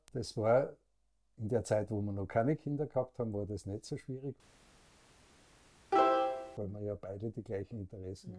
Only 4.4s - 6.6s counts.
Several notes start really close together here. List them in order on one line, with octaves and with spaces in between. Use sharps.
G4 E4 C5